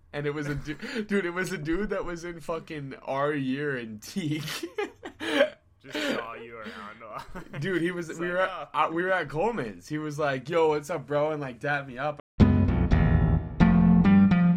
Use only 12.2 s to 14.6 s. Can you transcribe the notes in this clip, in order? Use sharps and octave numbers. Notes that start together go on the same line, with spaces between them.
C#2 F#2 G#3 B3
B1 F2
E1 A1 D#2
E1 F3 A3
G2 G3
F3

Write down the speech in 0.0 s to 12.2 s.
And it was a du- dude. It was a dude that was in fucking our year in Teak. Just saw you around. Dude, he was. It's we like, were at, oh. uh, we were at Coleman's. He was like, "Yo, what's up, bro?" And like, dapped me up.